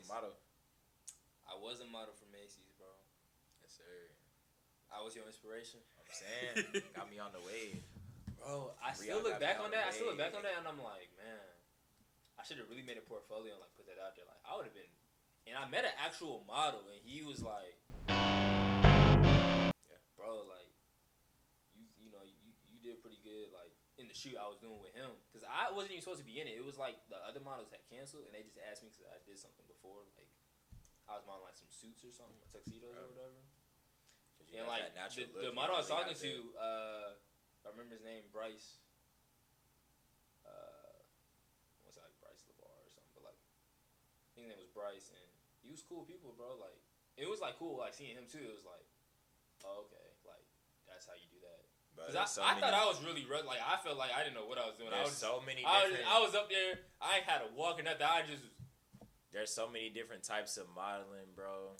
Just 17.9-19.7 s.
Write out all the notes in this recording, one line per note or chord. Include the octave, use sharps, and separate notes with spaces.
G2 F#4
G1 C#3 F#3 G#3 C4
F3 C#4 D5